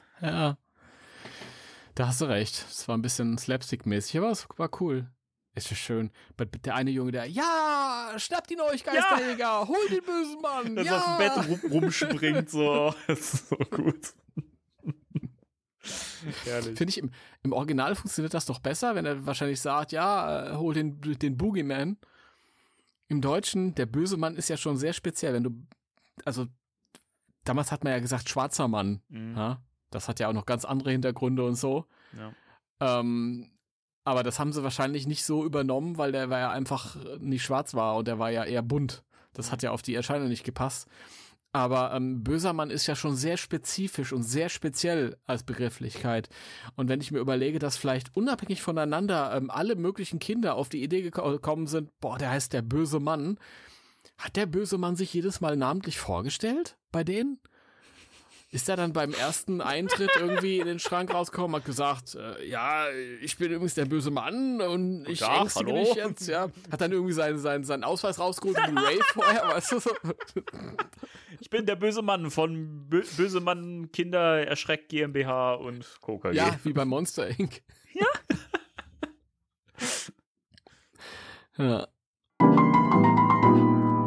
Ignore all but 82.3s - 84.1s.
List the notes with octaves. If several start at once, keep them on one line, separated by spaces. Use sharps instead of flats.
C#3 E3 G3 A#3 D4 B5
C6
B5
A2 E3 G3 B3 C6
A#5
B5
C6
A#2 G3 B3 D#4 B5